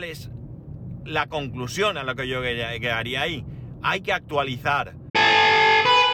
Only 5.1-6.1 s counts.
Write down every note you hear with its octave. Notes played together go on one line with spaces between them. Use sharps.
A4 G#5
B4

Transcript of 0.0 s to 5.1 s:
es la conclusión a lo que yo llegaría ahí. ¿Hay que actualizar